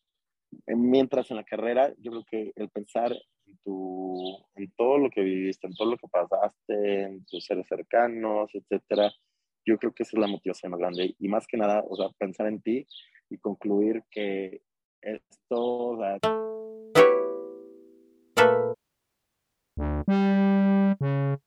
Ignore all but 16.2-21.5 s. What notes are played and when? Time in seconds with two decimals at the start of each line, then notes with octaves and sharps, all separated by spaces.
16.23 A3
16.95 B3 E4 F#4 G4 B4 C#5
18.37 A#2 A3 A#3 A4 B4 E5
19.77 D2
20.08 G3
21.01 C#3